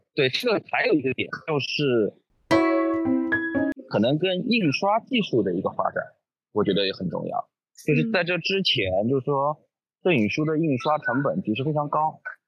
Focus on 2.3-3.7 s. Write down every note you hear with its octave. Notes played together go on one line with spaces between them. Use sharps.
E4 F#4 C#5 B6
C4
G#6
C#4 D#4